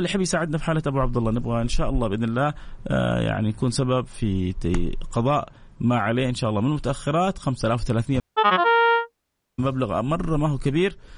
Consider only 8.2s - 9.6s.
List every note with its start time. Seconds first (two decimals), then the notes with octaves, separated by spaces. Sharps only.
8.37 A4
8.44 G#3
8.51 F#3
8.58 F4
8.64 A#4